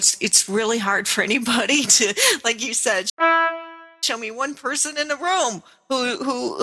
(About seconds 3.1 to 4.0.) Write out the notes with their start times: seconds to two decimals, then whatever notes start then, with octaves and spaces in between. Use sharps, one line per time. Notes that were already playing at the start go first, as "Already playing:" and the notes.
3.19 E4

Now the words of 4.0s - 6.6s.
show me one person in the room who who